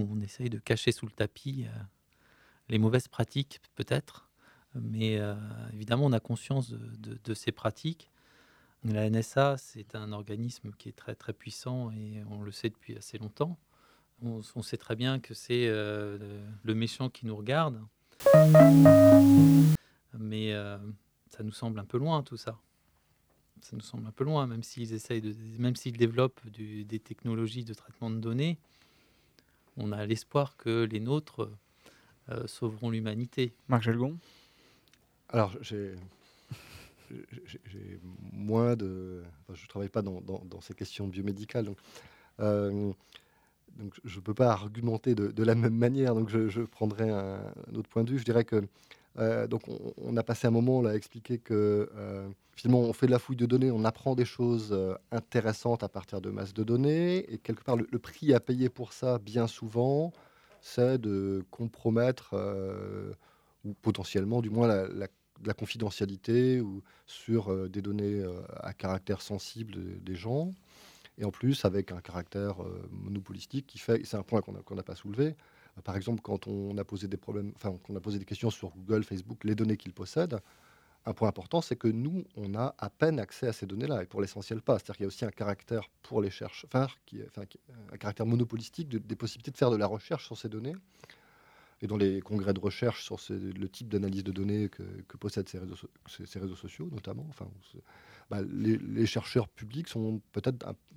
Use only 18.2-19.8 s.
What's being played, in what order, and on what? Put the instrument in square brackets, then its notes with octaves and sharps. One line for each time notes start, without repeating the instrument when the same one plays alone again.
[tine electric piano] C#5
D#3 D#5
D#5
C#4 E5
G#2 D#5
C#4
D#3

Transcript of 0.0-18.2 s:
On essaye de cacher sous le tapis euh, les mauvaises pratiques, peut-être. Mais euh, évidemment, on a conscience de, ces pratiques. La NSA, c'est un organisme qui est très très puissant et on le sait depuis assez longtemps. On, sait très bien que c'est le méchant qui nous regarde,